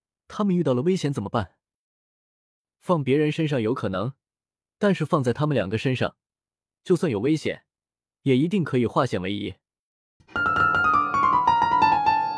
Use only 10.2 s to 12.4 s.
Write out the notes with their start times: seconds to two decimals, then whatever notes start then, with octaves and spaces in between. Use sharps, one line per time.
10.36 F6
10.46 E6
10.56 F6
10.60 E6
10.75 F6
10.84 D#6
10.94 D6
11.14 C#6
11.23 C6
11.33 B5
11.47 A#5
11.62 A#5
11.72 B5
11.82 A5
11.92 G#5
12.06 A5